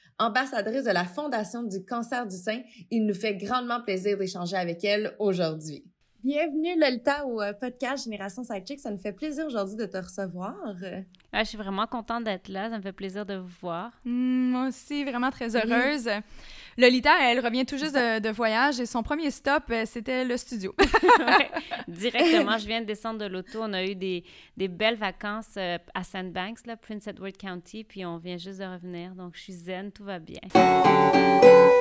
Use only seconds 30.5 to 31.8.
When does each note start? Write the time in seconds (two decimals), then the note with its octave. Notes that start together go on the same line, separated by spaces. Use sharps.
30.55 F#2 D3 F#3 F#4
30.84 F#2 D3 F#3 G4
31.13 F#2 D3 F#3 G4
31.42 F#2 D3 F#3 B4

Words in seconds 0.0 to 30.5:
Ambassadrice de la Fondation du cancer du sein, il nous fait grandement plaisir d'échanger avec elle aujourd'hui. Bienvenue Lolita au euh, podcast Génération Sidechick. Ça nous fait plaisir aujourd'hui de te recevoir. Ah, je suis vraiment contente d'être là. Ça me fait plaisir de vous voir. Mm, moi aussi, vraiment très heureuse. Lolita, elle revient tout juste de, de voyage et son premier stop, euh, c'était le studio. Ouais. Directement, je viens de descendre de l'auto. On a eu des, des belles vacances euh, à Sandbanks, là, Prince Edward County, puis on vient juste de revenir. Donc, je suis zen, tout va bien.